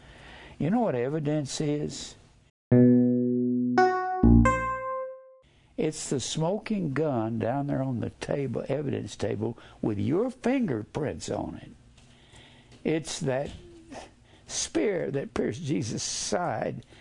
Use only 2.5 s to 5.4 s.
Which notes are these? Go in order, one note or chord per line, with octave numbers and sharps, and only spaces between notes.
B2
F#4
A#1
C5